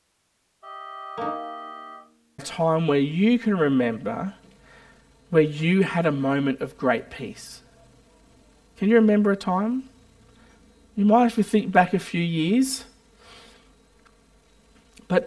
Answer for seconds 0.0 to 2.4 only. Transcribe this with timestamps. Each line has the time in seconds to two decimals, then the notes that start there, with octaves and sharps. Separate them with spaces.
0.62 G4 D#5 E5
1.18 A#3 D#4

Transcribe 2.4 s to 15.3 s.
time where you can remember where you had a moment of great peace? Can you remember a time? You might have to think back a few years, but